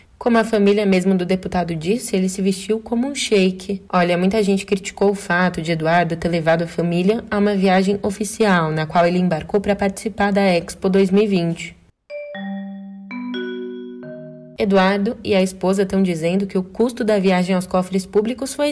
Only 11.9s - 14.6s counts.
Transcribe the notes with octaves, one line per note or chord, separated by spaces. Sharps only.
D5
G3
B3
F#4
D#3